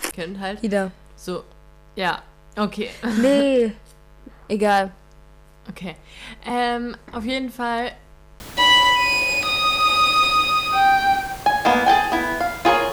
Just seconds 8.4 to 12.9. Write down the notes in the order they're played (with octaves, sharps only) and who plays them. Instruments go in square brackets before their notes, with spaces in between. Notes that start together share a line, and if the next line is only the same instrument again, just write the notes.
[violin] B5
D#7
D#6
[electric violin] G5
[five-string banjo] G#5
G#3 A#3 B3
G#4 A4 G5 G#5
B3 E4
F5
F4 G#4 A#4 C#5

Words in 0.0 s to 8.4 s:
Kind halt. Ida. So, ja, okay. Nee. Egal. Okay. Ähm, auf jeden Fall